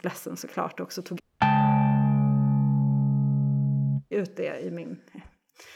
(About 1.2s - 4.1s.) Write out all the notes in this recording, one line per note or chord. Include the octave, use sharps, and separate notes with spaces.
C#3 G#3 G5 A5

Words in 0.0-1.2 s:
ledsen såklart, också tog